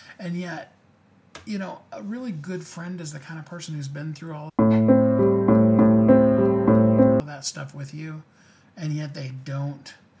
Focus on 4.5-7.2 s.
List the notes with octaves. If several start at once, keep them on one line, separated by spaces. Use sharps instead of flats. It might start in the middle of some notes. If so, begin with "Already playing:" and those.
A2
C4
G3
A2
A2
C4
G3
A2
C4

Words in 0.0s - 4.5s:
And yet, you know, a really good friend is the kind of person who's been through all